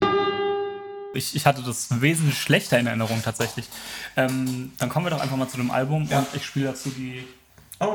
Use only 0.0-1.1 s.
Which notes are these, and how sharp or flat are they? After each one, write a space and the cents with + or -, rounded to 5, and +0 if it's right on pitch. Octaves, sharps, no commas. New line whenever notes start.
G4 +45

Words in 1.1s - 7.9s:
ich, ich hatte das wesentlich schlechter in Erinnerung tatsächlich. Ähm, dann kommen wir doch einfach mal zu dem Album Ja. und ich spiele dazu die Oh,